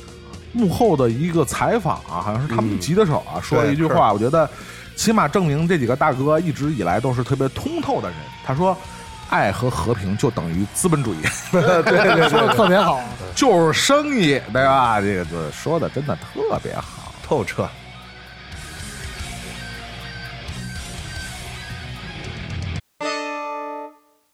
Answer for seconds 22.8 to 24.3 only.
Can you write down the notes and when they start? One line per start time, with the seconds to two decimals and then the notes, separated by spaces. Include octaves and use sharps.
23.01 D4 A4 D#5